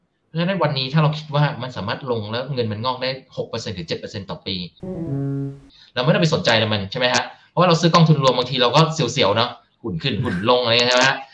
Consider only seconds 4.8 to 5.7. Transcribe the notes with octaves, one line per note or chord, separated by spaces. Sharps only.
F#3
E3
C#3